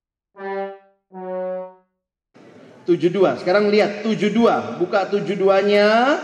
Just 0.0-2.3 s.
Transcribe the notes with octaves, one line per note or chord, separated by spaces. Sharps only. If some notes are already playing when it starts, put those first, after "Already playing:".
G3
F#3